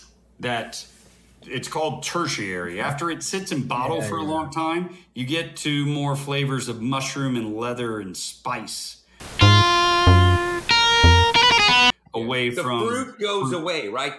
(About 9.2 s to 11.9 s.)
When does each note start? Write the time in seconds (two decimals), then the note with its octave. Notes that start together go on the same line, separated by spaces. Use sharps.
9.41 G#2 F4
10.07 F#2
10.71 A#4
11.04 F2
11.36 A#4
11.43 B4
11.52 A#4
11.59 G#4
11.68 B3